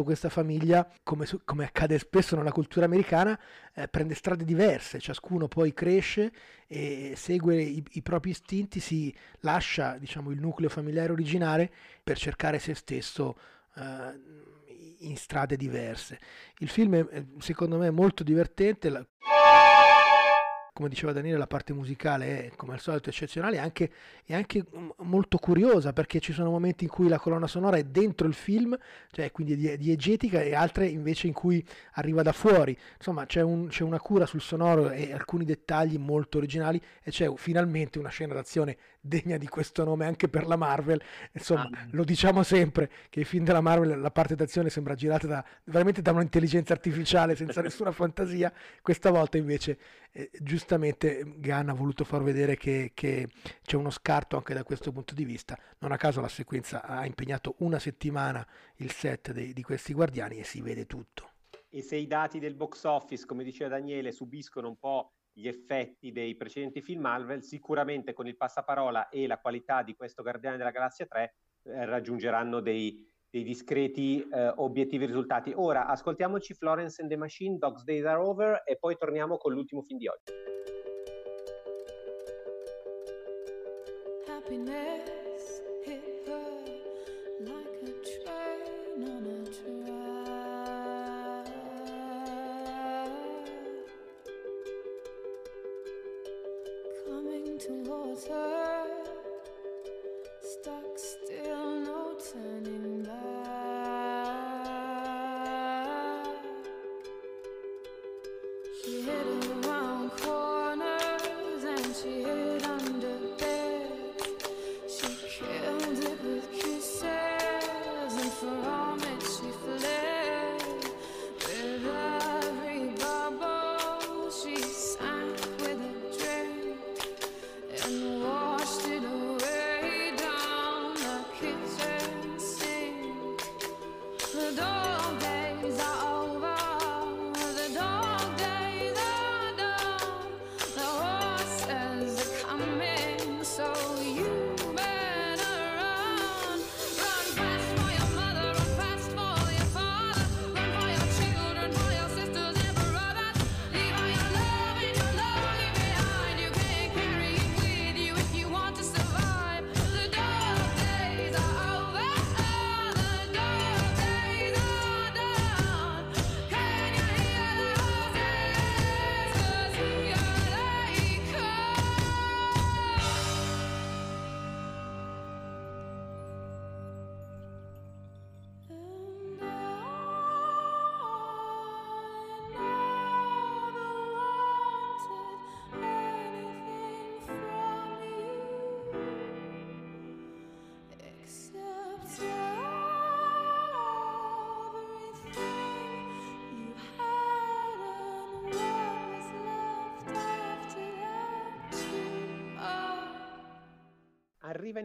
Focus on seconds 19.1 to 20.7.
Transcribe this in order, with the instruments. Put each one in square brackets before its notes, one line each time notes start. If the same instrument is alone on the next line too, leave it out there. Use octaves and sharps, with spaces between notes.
[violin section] D5 G#5 A5 C#6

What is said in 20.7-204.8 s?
come diceva Daniele la parte musicale è come al solito eccezionale e anche, è anche molto curiosa perché ci sono momenti in cui la colonna sonora è dentro il film, cioè quindi di, diegetica e altre invece in cui arriva da fuori. Insomma c'è, un, c'è una cura sul sonoro e alcuni dettagli molto originali e c'è finalmente una scena d'azione degna di questo nome anche per la Marvel. Insomma ah. lo diciamo sempre che i film della Marvel la parte d'azione sembra girata da, veramente da un'intelligenza intelligenza artificiale senza nessuna fantasia, questa volta invece eh, giustamente Gunn ha voluto far vedere che, che, c'è uno scarto anche da questo punto di vista, non a caso la sequenza ha impegnato una settimana il set dei, di questi guardiani e si vede tutto. E se i dati del box office, come diceva Daniele, subiscono un po' gli effetti dei precedenti film Marvel, sicuramente con il passaparola e la qualità di questo Guardiani della Galassia 3 eh, raggiungeranno dei, dei discreti eh, obiettivi risultati. Ora ascoltiamoci Florence and the Machine, Dogs Days Are Over e poi torniamo con l'ultimo film di oggi. Happiness towards her.